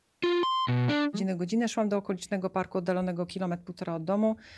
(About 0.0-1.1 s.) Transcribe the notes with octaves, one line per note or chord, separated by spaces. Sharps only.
F4
C6
B2
D4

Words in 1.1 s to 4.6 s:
godziny, godzinę. Szłam do okolicznego parku oddalonego kilometr, półtora od domu,